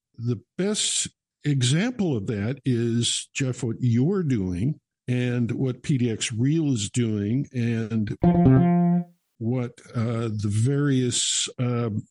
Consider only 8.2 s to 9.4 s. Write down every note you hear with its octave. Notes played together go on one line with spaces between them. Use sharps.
F3
F3
C3
F3